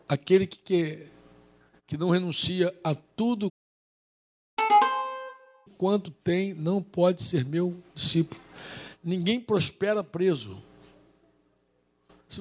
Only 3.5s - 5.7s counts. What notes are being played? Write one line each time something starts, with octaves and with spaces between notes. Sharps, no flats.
A4
G#4
C5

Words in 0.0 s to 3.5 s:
aquele que quer que não renuncia a tudo